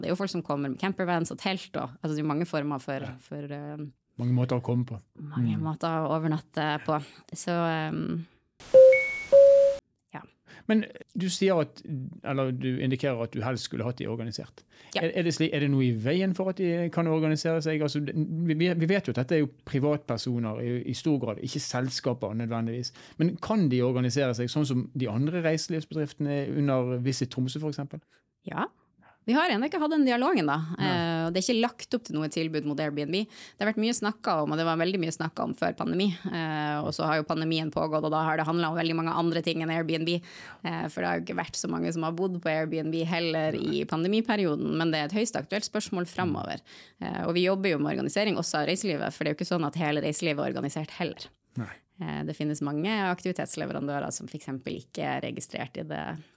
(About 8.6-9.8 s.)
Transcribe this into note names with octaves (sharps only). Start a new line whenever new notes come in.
C5
C#7
C#5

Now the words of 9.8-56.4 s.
Ja. Men du sier at, eller du indikerer at du helst skulle hatt de organisert. Ja. Er, er, det slik, er det noe i veien for at de kan organisere seg? Altså, vi, vi vet jo at dette er jo privatpersoner i, i stor grad, ikke selskaper nødvendigvis. Men kan de organisere seg sånn som de andre reiselivsbedriftene under Visit Tromsø f.eks.? Ja, vi har ennå ikke hatt den dialogen, da. Ja. og det er ikke lagt opp til noe tilbud mot Airbnb. Det har vært mye snakka om, og det var veldig mye snakka om før pandemi. Eh, og så har jo pandemien pågått, og da har det handla om veldig mange andre ting enn Airbnb. Eh, for det har jo ikke vært så mange som har bodd på Airbnb heller i pandemiperioden, men det er et høyst aktuelt spørsmål framover. Eh, og vi jobber jo med organisering også av reiselivet, for det er jo ikke sånn at hele reiselivet er organisert heller. Nei. Eh, Det finnes mange aktivitetsleverandører som f.eks. ikke er registrert i, det,